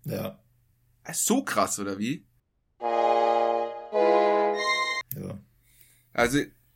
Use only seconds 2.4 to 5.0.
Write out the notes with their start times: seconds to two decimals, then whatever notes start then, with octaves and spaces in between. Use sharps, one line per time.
2.83 A#2 G#4 D#5
3.93 G#3 E4 F4 B4
4.57 C6 A#6 C7